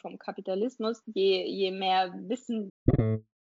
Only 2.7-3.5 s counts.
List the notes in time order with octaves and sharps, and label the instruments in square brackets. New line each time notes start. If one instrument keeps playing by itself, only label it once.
[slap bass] G#2
C3
A2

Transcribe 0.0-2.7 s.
vom Kapitalismus. Je, je mehr Wissen